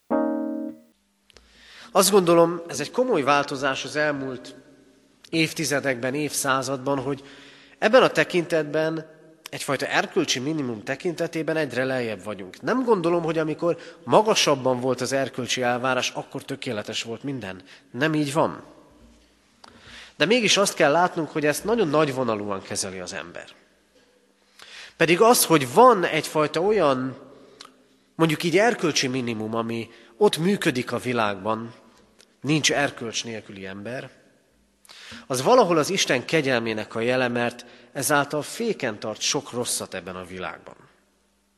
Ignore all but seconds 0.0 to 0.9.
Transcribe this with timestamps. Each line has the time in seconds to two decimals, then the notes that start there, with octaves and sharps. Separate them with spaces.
0.11 A#3 C#4 D#4